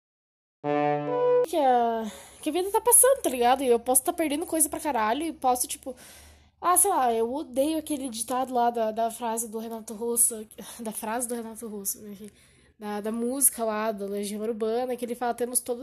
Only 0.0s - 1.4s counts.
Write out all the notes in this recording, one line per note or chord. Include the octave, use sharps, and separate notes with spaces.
D3
B4